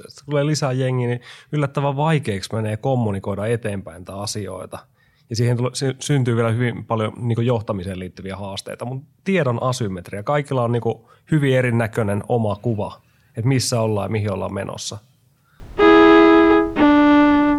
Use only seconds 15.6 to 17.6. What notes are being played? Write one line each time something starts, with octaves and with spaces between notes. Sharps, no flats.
E4 G#4
D4